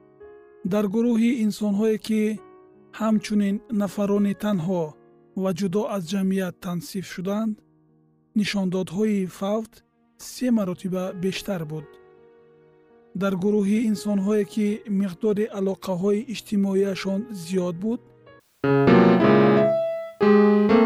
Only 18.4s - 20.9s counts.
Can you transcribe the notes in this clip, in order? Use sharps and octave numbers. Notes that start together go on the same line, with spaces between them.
C#3
C3 F3 F#3 A#3 B3
A#2 C#3 G#3 E4
E5
G#3 G4 G#4
A3 A#3 C4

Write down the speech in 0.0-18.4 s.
Дар гурӯҳи инсонҳое ки ҳамчунин нафарони танҳо ва ҷудо аз ҷамъият тансиф шуданд нишондодҳои фавт се маротиба бештар буд. Дар гурӯҳи инсонҳое ки миқдори алоқаҳои иҷтимоияшон зиёд буд